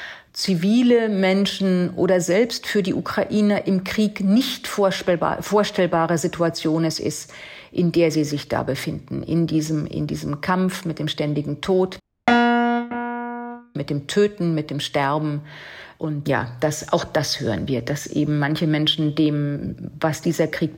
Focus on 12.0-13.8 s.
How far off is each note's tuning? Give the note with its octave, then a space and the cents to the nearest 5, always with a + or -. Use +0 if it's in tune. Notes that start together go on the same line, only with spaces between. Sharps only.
A#3 +35
A#3 +45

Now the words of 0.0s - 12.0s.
zivile Menschen oder selbst für die Ukrainer im Krieg nicht vorstellbar, vorstellbare Situation es ist, in der sie sich da befinden, in diesem, in diesem Kampf mit dem ständigen Tod,